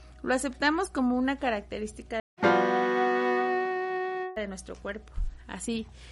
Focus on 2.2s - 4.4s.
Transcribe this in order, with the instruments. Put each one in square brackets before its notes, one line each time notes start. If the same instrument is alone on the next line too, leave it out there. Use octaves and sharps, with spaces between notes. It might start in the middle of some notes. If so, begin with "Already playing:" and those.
[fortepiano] F3 G3 F4 [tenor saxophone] B3 [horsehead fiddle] F#4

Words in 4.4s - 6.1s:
de nuestro cuerpo, así